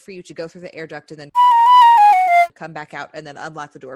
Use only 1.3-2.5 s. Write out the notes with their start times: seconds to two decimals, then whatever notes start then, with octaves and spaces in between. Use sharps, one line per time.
1.36 B5
1.51 A#5
1.66 B5
1.82 A#5
1.98 G#5
2.13 F#5
2.28 F5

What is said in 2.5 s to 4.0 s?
come back out and then unlock the door